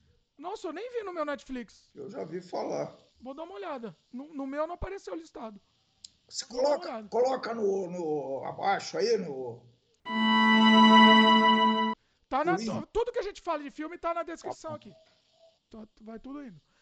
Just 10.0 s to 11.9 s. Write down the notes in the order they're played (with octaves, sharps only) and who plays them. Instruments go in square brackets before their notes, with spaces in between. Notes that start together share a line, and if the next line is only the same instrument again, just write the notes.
[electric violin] A3 B5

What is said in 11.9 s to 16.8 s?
Tá na, tudo que a gente fala de filme tá na descrição aqui. Tá, vai tudo indo.